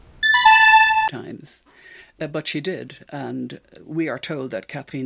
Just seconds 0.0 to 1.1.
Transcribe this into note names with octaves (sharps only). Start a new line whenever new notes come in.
A6
B5
A5